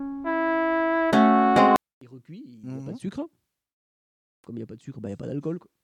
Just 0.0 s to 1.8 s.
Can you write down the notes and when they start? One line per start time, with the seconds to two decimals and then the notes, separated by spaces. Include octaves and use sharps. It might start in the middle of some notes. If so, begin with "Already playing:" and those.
Already playing: C#4
0.26 E4
1.13 A3 C#4 F#4
1.56 G#3 C4